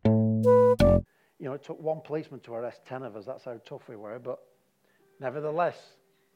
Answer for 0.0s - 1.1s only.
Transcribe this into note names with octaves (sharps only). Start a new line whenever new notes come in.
A2
B4
F1 D5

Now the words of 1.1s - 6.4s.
You know, it took one policeman to arrest 10 of us. That's how tough we were. But nevertheless,